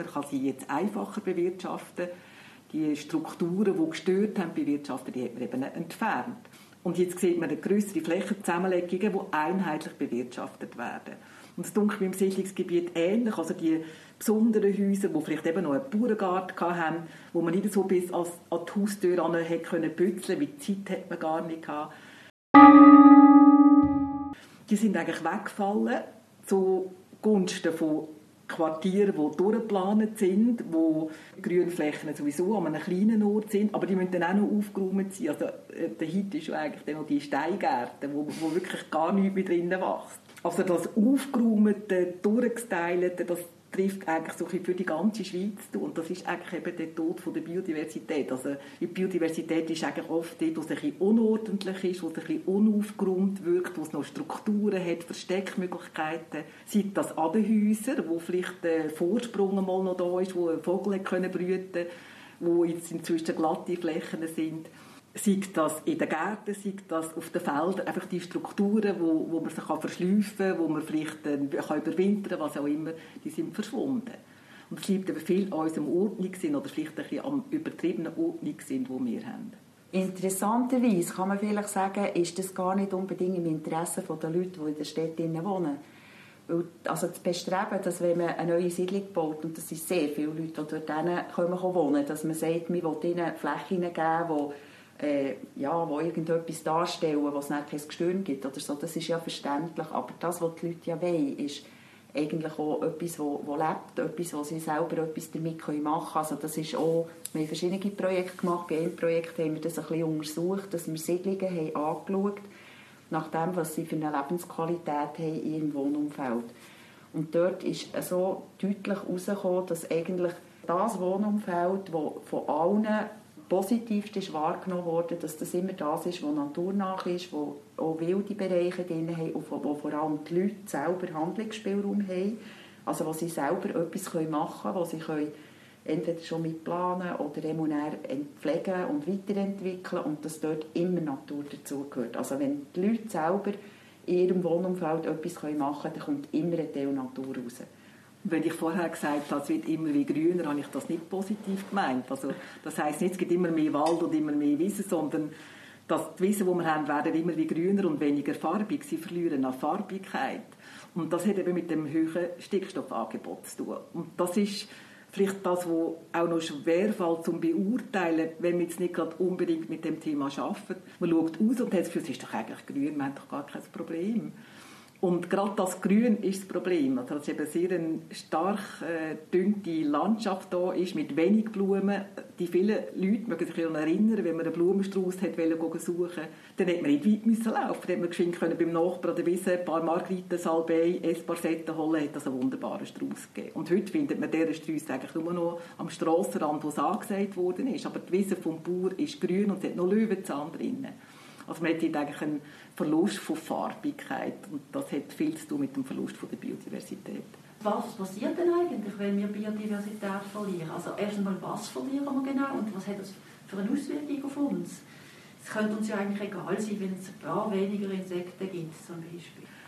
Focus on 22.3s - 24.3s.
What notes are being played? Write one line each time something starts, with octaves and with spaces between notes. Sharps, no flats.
C#4 D4 G#5 D6 D#6 B6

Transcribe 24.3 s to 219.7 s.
Die sind eigentlich weggefallen zugunsten von Quartieren, die durchgeplant sind, wo Grünflächen sowieso an einem kleinen Ort sind, aber die müssen dann auch noch aufgeräumt sein. Also äh, der Hit ist eigentlich noch die Steingärten, wo, wo wirklich gar nichts mehr drinnen wächst. Also das aufgeräumte, durchgestylte, das trifft eigentlich so für die ganze Schweiz zu. Und das ist eigentlich eben der Tod von der Biodiversität. Also die Biodiversität ist eigentlich oft dort, wo es ein bisschen unordentlich ist, wo es ein bisschen unaufgeräumt wirkt, wo es noch Strukturen hat, Versteckmöglichkeiten. Sei das Häusern, wo vielleicht der Vorsprung mal noch da ist, wo ein Vogel können brüten wo jetzt inzwischen glatte Flächen sind sei das in den Gärten, sei das auf den Feldern, einfach die Strukturen, wo, wo man sich kann verschleifen kann, wo man vielleicht äh, kann überwintern was auch immer, die sind verschwunden. Und es liegt aber viel an unserem Ordnungssinn oder vielleicht ein bisschen am übertriebenen Ordnungssinn, den wir haben. Interessanterweise kann man vielleicht sagen, ist das gar nicht unbedingt im Interesse der Leute, die in der Stadt wohnen. Weil, also zu bestreben, dass wenn man eine neue Siedlung baut, und das sind sehr viele Leute, die dort wohnen können, dass man sagt, man will ihnen Flächen geben, die äh, ja, wo irgendetwas darstellen, wo es nicht kein Gestöhn gibt oder so, das ist ja verständlich. Aber das, was die Leute ja wollen, ist eigentlich auch etwas, wo, wo lebt, etwas, wo sie selber etwas damit machen können. Also das ist auch, wir haben verschiedene Projekte gemacht. Bei einem Projekt haben wir das ein bisschen untersucht, dass wir Siedlungen haben angeschaut, nach dem, was sie für eine Lebensqualität haben in ihrem Wohnumfeld. Und dort ist so deutlich herausgekommen, dass eigentlich das Wohnumfeld, das von allen positivst ist wahrgenommen worden, dass das immer das ist, was naturnah ist, wo auch wilde Bereiche drin haben und wo vor allem die Leute selber Handlungsspielraum haben, also wo sie selber etwas machen können, wo sie können entweder schon mitplanen oder emunär pflegen und weiterentwickeln und dass dort immer Natur dazugehört. Also wenn die Leute selber in ihrem Wohnumfeld etwas machen können, dann kommt immer ein Teil Natur raus. Wenn ich vorher gesagt habe, es wird immer wie grüner, habe ich das nicht positiv gemeint. Also, das heißt nicht, es gibt immer mehr Wald und immer mehr Wiese, sondern dass die Wiesen, die wir haben, werden immer wie grüner und weniger farbig. Sie verlieren an Farbigkeit. Und das hat eben mit dem höheren Stickstoffangebot zu tun. Und das ist vielleicht das, was auch noch schwerfällt zum Beurteilen, wenn man jetzt nicht gerade unbedingt mit dem Thema arbeitet. Man schaut aus und hat das Gefühl, es ist doch eigentlich grün, man hat doch gar kein Problem. Und gerade das Grün ist das Problem. Also, dass eben sehr eine stark äh, dünne Landschaft da ist, mit wenig Blumen. Die vielen Leute mögen sich erinnern, wenn man einen Blumenstrauß hat wollen suchen, dann hätte man nicht weit müssen laufen. Dann hätte man geschwind beim Nachbarn oder Wiese ein paar Margariten, Salbei, Esparsetten holen, hat das einen wunderbaren Strauß gegeben. Und heute findet man diesen Strauß eigentlich nur noch am Strassenrand, wo es angesagt worden ist. Aber die Wiese vom Bauer ist grün und es hat noch Löwenzahn drinnen. Also man hat eigentlich einen Verlust von Farbigkeit und das hat viel zu tun mit dem Verlust von der Biodiversität. Was passiert denn eigentlich, wenn wir Biodiversität verlieren? Also erst was verlieren wir genau und was hat das für eine Auswirkung auf uns? Es könnte uns ja eigentlich egal sein, wenn es gar weniger Insekten gibt, zum Beispiel.